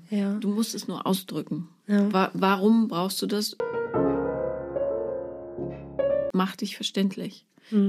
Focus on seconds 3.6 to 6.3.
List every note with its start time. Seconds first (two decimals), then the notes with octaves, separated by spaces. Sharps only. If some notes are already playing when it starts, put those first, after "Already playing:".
Already playing: A#4 B4
3.73 A#4
3.86 A#4
3.94 C#2 C#3 F3 A4
4.05 G#4
4.15 A#4
4.25 B4
4.33 C5
4.41 B4
4.76 C#5
4.91 A4
4.96 A#4
5.07 C5
5.58 C#2 C#3 F3
5.99 C#5
6.10 D5